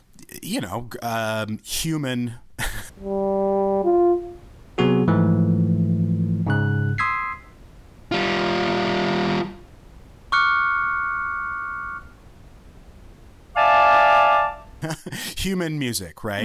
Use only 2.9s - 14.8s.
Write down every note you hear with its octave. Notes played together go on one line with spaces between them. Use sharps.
G3
F4
C3 F#3 B3 F#4 G#4
G#2 E3 F3 A3
G#2 C#3 F#6
C6 D#6 E6 G#6 B6 C7
G3 F4
C#6 D6 F6 F#6 C#7
D5 E5 F5 G#5 A5 D6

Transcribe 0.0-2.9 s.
you know, um, human